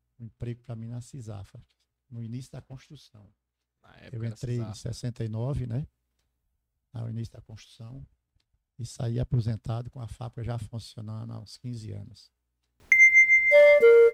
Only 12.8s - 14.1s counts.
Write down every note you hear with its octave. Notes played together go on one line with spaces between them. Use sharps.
C7
D5
A#4